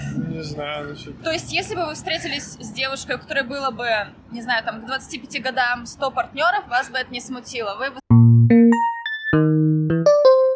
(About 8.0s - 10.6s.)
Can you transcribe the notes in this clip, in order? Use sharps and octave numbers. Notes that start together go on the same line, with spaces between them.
A#2
A#3
A#5
A6
D#3
E3
D5
C5